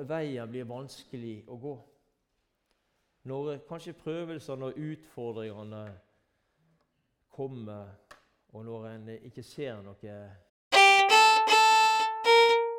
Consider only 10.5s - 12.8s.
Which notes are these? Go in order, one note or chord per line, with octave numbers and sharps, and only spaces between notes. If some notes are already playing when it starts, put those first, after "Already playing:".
G4
A4
A4
A#4